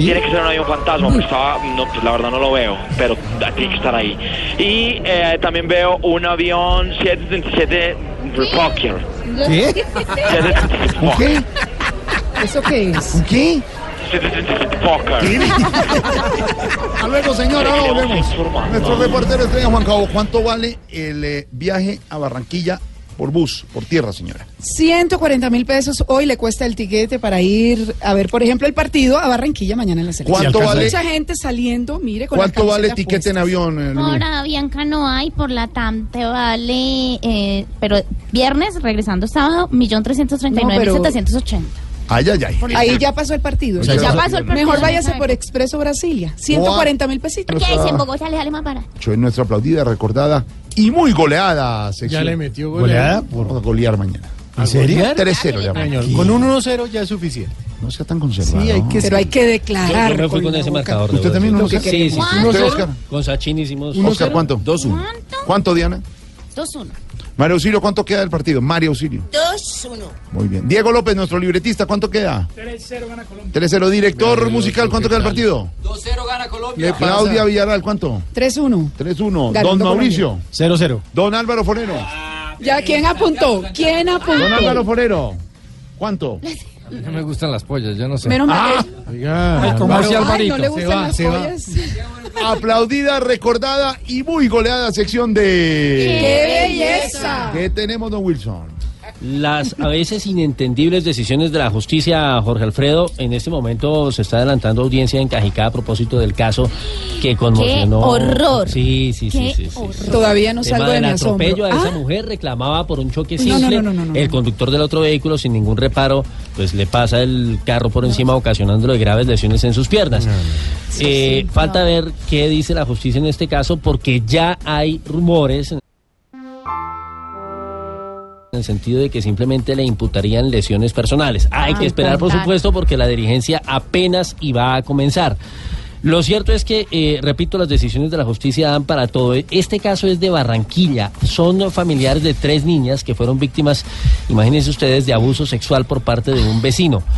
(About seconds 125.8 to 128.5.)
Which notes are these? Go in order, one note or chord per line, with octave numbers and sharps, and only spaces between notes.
C4
E2 A5 C6 D6 E6
G3